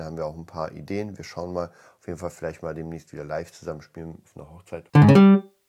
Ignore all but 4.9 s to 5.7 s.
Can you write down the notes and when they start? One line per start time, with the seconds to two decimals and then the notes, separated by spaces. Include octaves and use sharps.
4.95 D3
5.02 G#2
5.09 C#3
5.15 G3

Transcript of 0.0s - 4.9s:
Da haben wir auch ein paar Ideen. Wir schauen mal, auf jeden Fall vielleicht mal demnächst wieder live zusammenspielen auf einer Hochzeit